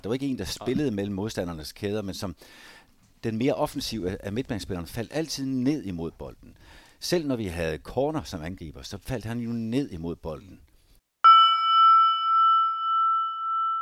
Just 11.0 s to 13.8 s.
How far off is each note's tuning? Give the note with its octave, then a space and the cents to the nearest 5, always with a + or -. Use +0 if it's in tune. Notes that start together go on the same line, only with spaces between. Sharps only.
E6 +15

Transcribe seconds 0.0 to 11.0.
Der var ikke en, der spillede mellem modstandernes kæder, men som den mere offensive af midtbanespillerne faldt altid ned imod bolden. Selv når vi havde corner som angriber, så faldt han jo ned imod bolden.